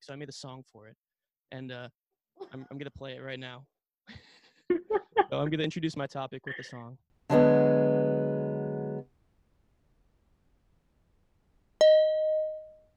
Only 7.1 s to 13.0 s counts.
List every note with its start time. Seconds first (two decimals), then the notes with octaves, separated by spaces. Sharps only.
7.30 D3 F#3 G#3 B3
11.81 D#5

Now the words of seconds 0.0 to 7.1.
So I made a song for it. And uh I'm I'm going to play it right now. so I'm going to introduce my topic with a song.